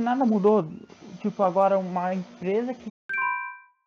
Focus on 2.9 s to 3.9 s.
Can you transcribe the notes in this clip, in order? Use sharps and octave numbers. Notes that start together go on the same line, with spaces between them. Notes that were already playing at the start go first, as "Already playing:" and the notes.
B5 C6 G6 D7